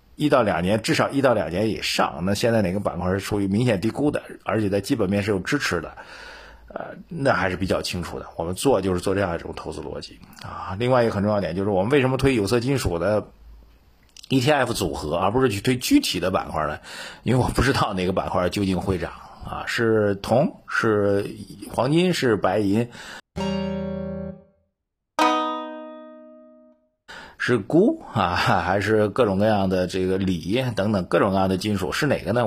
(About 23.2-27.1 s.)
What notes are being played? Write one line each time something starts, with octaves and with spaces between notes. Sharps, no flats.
E2 G3 C#5 A#5
B3 D#4